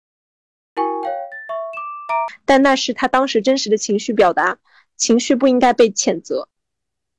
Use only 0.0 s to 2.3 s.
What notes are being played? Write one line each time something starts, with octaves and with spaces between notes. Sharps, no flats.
E4 F#4 A#4 G5 G#5 C#6
C#5 F5 G5
A6
E5 C#6
D6 E7
E5 A#5 D6 D7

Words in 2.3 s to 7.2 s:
但那是他当时真实的情绪表达，情绪不应该被谴责。